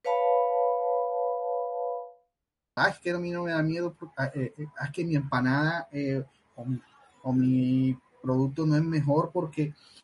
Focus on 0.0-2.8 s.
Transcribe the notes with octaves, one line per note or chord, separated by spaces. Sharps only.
B4 C#5 F5 A5 B5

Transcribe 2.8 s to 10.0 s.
Ah, es que a mí no me da miedo, ah, eh, eh, es que mi empanada eh, o, mi, o, mi, producto no es mejor porque